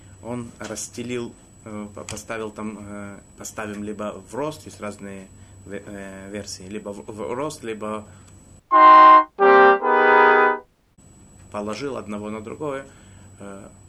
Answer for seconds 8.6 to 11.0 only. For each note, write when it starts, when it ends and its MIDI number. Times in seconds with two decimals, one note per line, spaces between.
8.73 9.17 63
8.73 9.17 66
8.73 9.17 79
8.73 9.17 84
9.41 9.72 55
9.41 9.72 58
9.41 9.72 60
9.41 9.72 67
9.82 10.54 59
9.82 10.54 63
9.82 10.54 67
9.82 10.54 68
9.82 10.54 70
9.82 10.54 71